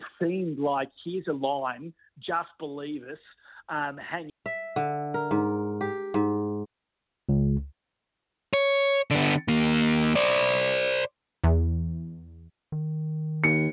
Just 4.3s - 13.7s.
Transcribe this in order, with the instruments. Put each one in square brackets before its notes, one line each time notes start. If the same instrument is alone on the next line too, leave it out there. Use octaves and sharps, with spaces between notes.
[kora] E5
D3
A#4
G#2
G4
G#2
[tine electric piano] C#2
[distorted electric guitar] C#5
D3 B3
D#2 A#3
C5 D5
[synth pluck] E2
[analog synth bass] D#3
[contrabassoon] D#2 [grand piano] C#7